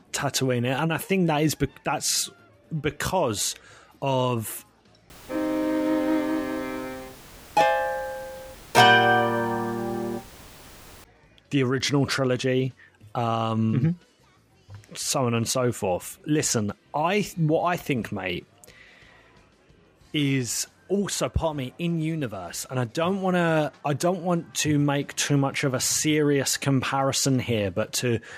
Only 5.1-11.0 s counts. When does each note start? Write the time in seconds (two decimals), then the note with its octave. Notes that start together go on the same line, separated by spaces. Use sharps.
5.30 C3 C4 D#4
7.57 C5 D5 E5 G#5
8.75 A#2 G3 F#5 G5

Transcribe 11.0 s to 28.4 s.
the original trilogy, um, so on and so forth. Listen, I what I think, mate, is also part of me in universe, and I don't want to. I don't want to make too much of a serious comparison here, but to